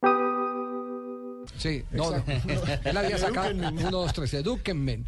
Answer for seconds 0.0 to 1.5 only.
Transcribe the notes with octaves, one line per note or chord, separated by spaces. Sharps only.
B3 G4 B4 D#6